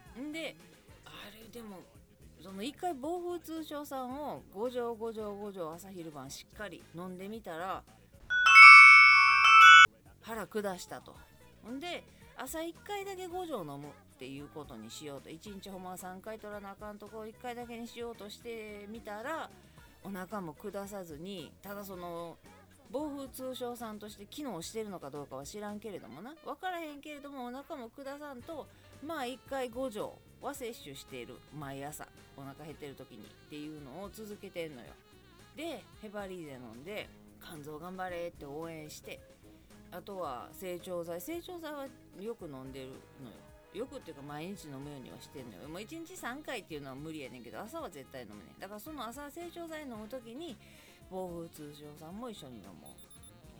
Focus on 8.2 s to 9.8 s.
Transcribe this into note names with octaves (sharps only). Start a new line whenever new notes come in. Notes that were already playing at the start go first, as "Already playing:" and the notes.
F#6
C#6 E6 E7
C#7
D6 E6 G6 D7
D6
F#6
C#6
E6 G6
D6 E6 E7
F#6 F#7